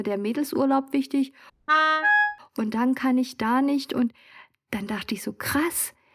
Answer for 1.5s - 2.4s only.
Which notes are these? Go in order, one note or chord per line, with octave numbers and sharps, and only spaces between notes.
D#4
G#5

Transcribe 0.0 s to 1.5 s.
der Mädelsurlaub wichtig